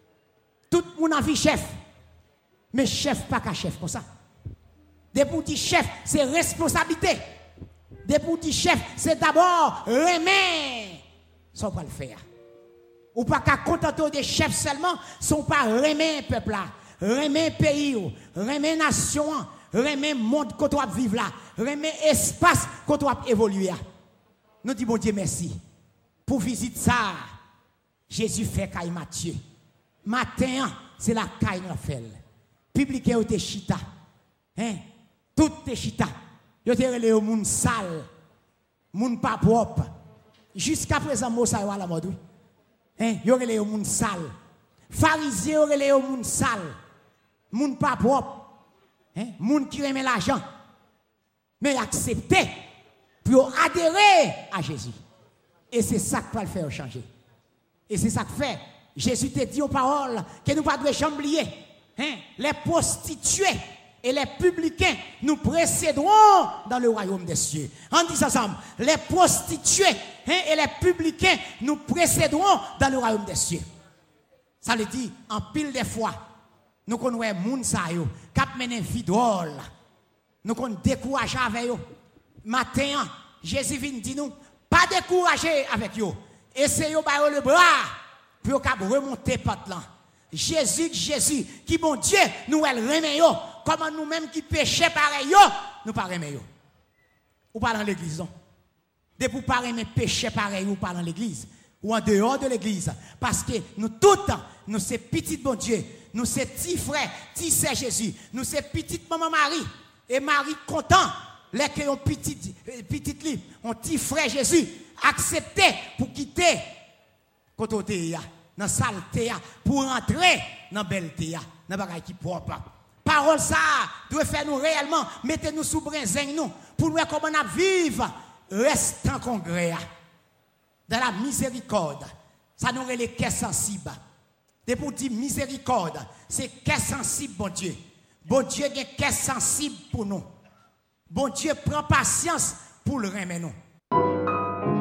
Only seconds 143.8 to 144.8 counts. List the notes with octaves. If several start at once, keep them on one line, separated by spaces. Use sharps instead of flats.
G2 D#3 F#3 B3 B5
D#6
D3 F3 G#3